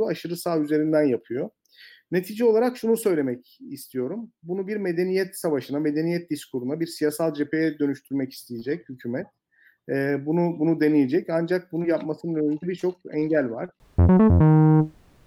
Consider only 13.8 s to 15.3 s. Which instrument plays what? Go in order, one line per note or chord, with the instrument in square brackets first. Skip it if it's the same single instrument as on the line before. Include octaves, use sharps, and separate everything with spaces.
[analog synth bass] F2
F#3
A3
F2
D#3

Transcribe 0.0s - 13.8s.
aşırı sağ üzerinden yapıyor. Netice olarak şunu söylemek istiyorum. Bunu bir medeniyet savaşına, medeniyet diskuruna, bir siyasal cepheye dönüştürmek isteyecek hükümet. Ee, bunu bunu deneyecek. Ancak bunu yapmasının önünde birçok engel var.